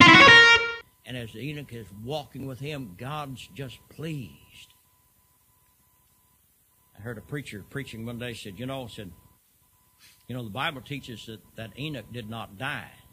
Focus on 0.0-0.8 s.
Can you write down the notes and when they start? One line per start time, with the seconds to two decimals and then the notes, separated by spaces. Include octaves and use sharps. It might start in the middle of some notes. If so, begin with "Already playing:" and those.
0.01 F4
0.08 E4
0.15 F#4
0.22 C#5
0.28 A#4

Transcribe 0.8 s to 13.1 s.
And as Enoch is walking with him, God's just pleased. I heard a preacher preaching one day said, you know, said, you know, the Bible teaches that, that Enoch did not die,